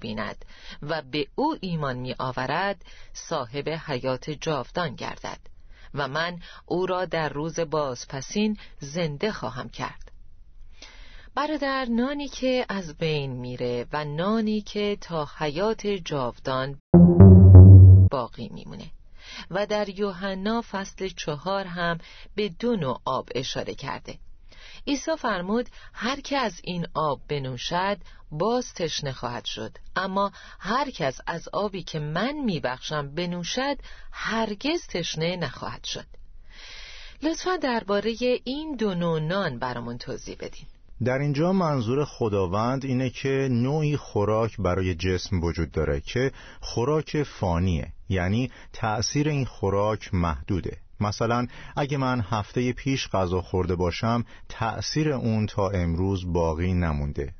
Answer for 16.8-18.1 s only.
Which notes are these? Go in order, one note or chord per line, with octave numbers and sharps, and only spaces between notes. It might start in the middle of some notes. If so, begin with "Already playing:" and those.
F2
G2
F#2
F#2
G2